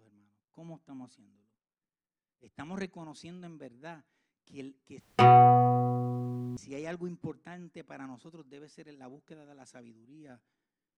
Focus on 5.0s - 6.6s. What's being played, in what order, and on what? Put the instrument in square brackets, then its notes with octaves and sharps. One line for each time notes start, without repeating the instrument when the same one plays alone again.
[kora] B2 B3